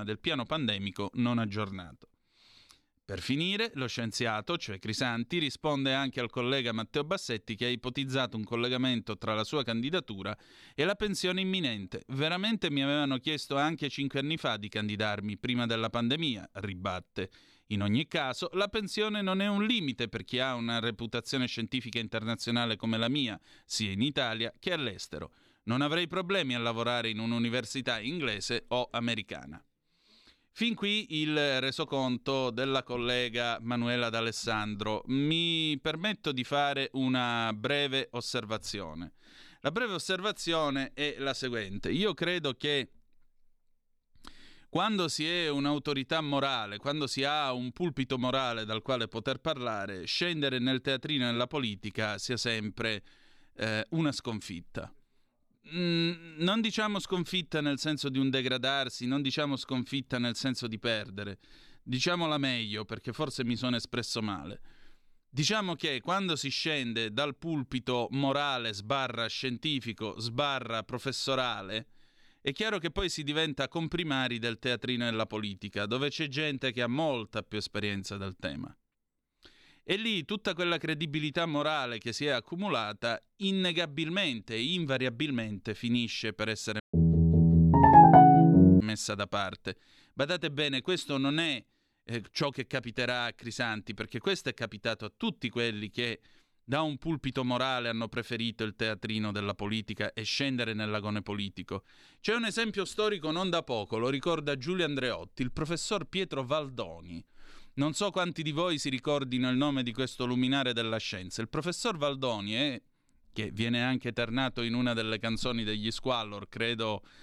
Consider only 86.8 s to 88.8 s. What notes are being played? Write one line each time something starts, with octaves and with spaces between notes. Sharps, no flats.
E2
E2
E2
E2
C#3 A#5
A5
E3 G#5
G5
C#3 F#5
E3
F#2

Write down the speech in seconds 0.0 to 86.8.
del piano pandemico non aggiornato. Per finire, lo scienziato, cioè Crisanti, risponde anche al collega Matteo Bassetti che ha ipotizzato un collegamento tra la sua candidatura e la pensione imminente. Veramente mi avevano chiesto anche cinque anni fa di candidarmi, prima della pandemia, ribatte. In ogni caso, la pensione non è un limite per chi ha una reputazione scientifica internazionale come la mia, sia in Italia che all'estero. Non avrei problemi a lavorare in un'università inglese o americana. Fin qui il resoconto della collega Manuela D'Alessandro. Mi permetto di fare una breve osservazione. La breve osservazione è la seguente. Io credo che quando si è un'autorità morale, quando si ha un pulpito morale dal quale poter parlare, scendere nel teatrino e nella politica sia sempre eh, una sconfitta. Mm, non diciamo sconfitta nel senso di un degradarsi, non diciamo sconfitta nel senso di perdere, diciamola meglio perché forse mi sono espresso male. Diciamo che quando si scende dal pulpito morale sbarra scientifico sbarra professorale, è chiaro che poi si diventa comprimari del teatrino e della politica, dove c'è gente che ha molta più esperienza del tema. E lì tutta quella credibilità morale che si è accumulata innegabilmente invariabilmente finisce per essere